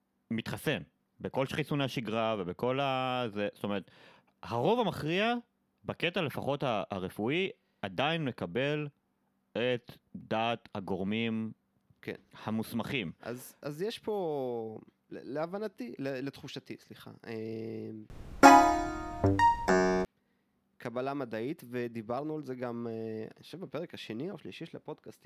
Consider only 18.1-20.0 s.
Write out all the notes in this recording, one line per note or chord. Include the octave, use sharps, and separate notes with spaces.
C#4 D#4 F4 F#5 G#5 B5
G2
A#5
F#2